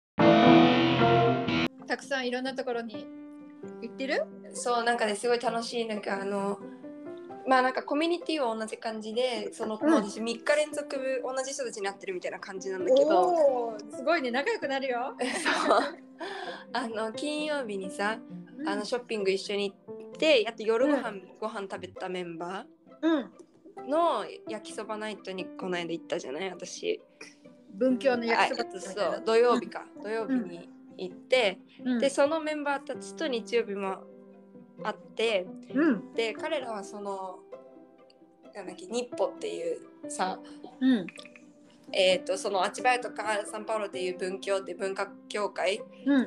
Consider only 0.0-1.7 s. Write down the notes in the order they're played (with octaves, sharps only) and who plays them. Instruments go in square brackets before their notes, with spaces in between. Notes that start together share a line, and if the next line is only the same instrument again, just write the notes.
[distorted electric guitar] C3 F5 [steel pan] E3 A3 D4
[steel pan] E3 B3
A#3 F4
[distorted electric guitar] B3 E4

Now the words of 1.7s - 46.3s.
たくさんいろんなところに行ってる？そうなんかねすごい楽しいなんかあの。まあなんかコミュニティは同じ感じでその、うん。もう私3日連続同じ人たちになってるみたいな感じなんだけどすごいね仲良くなるよ、そう。あの金曜日にさあのショッピング一緒に行ってあと夜ご飯、ご飯食べたメンバうん。ーの焼きそばナイトにこの間行ったじゃない私。文教の焼きそばあそう土曜日か、土曜日に行って、うん。でそのメンバーたちと日曜日も会ってうん。で彼らはそのなんだっけ日歩っていうさうん。えー、とそのアチバヤとかサンパウロっていう文教って文化協会うん。